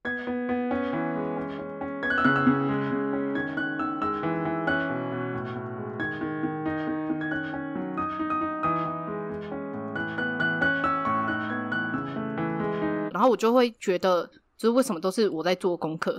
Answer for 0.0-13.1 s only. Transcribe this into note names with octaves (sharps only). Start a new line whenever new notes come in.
B3 G#6
B3
B3
C#4
E3
G#3
C#4
C#4
C#4
B3 G#6
F#6
E6
C#3 F#6
E6
C#3
G#3
C#3
C#4
D#3 G#6
D#3 F#6
D#3 E6
G#3 E6
E3
E3
C#4 F#6
B2
B2
A2
A2
G#3
D#3 G#6
D#3
D#3
D#4
D#3
D#3
G#6
C#4 F#6
C#4
F#3
D#4 D#6
D#4
D#6
D#4
E3 D#6
E3
G#3
G#3
C#4
A2
E3 F#6
B3 F#6
E3 F#6
C#4 F#6
C#4 E6
A2 C#6
D#4 F#6
B3 G#6
E3 F#6
C#3 E6
A3
E3
G#3
D#4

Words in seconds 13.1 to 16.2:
嗯、然后我就会觉得，就是为什么都是我在做功课？